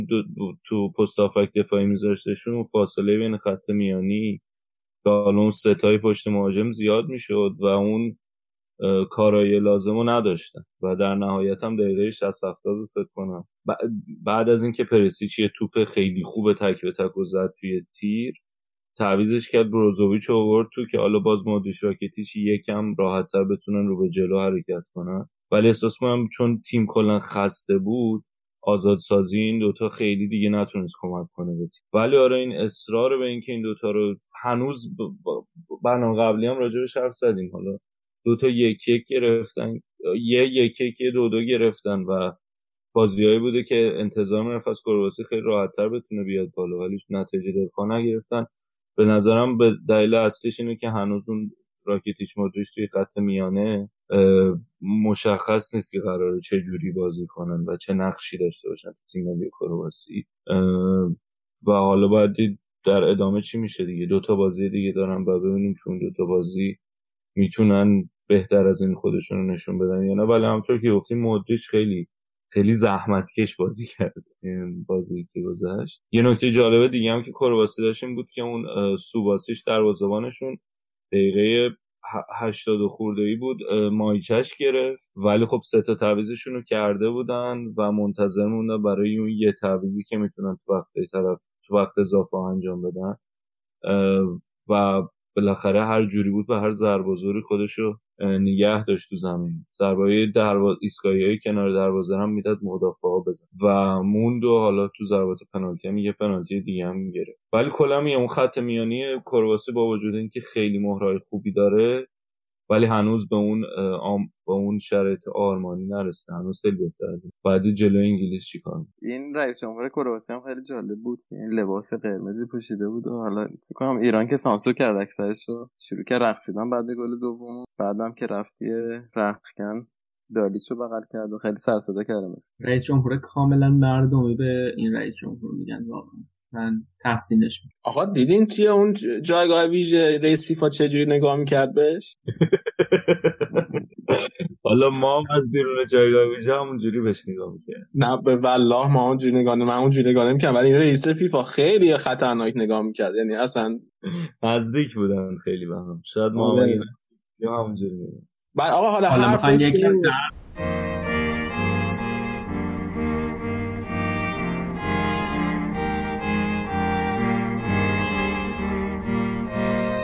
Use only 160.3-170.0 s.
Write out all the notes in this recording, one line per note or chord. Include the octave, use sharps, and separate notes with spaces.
F2 D#3 A#3 C5 D#5
D#2 D#3 A#3 A#4 D5
G2 F3 A#3 G#4 C5
A#2 G3 A#3 G#4 C5
F2 D3 G3 A#3
D#2 D#3 A#3
G2 D#3 A#3
G2 F3 A#3 D#4 G4
D2 C3 F3 A#3
F2 C3 D#3 G#3 F4 G#4
D2 D3 F3 G#3
D#2 D#3 G#3 G4 A#4
F2 D#3 G#3 G#4 C5
F2 D3 G#3 G4 A#4
A#2 G3 A#3
G2 D#3 G3 A#3 G#4 C5
D#2 D3 G3 A#3
D#2 D#3 G3
A#2 G3 A#3
A#2 G3 A#3 C5 D#5